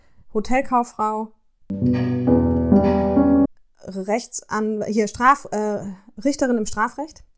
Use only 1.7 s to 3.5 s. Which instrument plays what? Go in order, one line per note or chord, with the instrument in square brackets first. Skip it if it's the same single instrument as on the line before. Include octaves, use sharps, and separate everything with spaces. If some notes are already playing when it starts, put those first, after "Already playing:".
Already playing: [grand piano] G2
B2
E2
G3
C#4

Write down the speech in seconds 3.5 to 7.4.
Rechtsan, hier Straf, äh, Richterin im Strafrecht